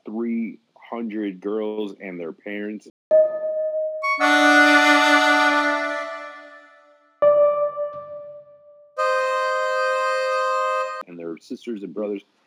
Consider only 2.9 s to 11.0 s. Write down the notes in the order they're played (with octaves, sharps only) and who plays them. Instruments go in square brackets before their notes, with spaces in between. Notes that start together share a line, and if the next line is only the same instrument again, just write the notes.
[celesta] D#5
[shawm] C#6
[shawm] D4 [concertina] D#5 F#5 E6
[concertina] D5 E5
[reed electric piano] D5
[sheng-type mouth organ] C5 D#5